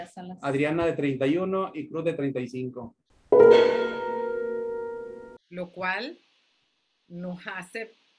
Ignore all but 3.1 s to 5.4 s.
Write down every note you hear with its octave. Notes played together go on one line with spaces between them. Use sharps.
B4
A#4